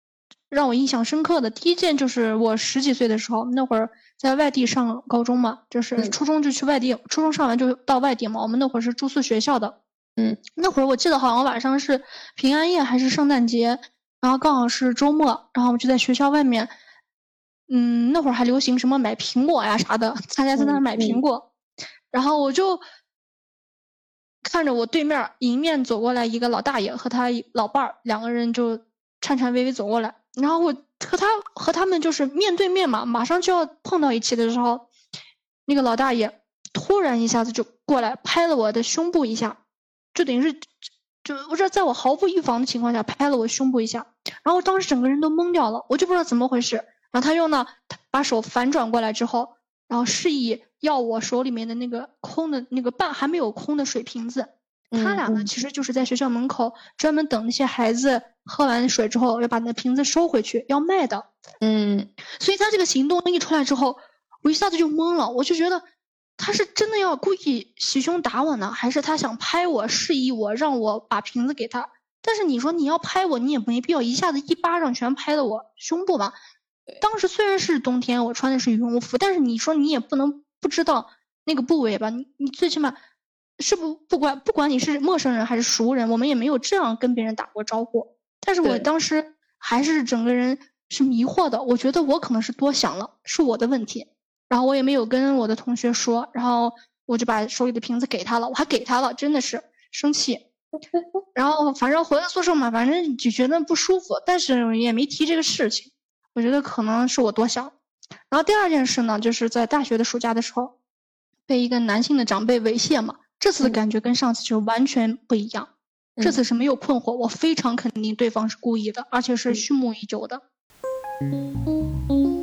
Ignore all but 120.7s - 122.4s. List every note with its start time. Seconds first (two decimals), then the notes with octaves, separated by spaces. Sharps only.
120.84 C5
121.04 G#5
121.21 C#3
121.32 C#4
121.55 A#1
121.67 D#4
121.81 C#2
121.94 C2
122.10 C#4
122.25 F4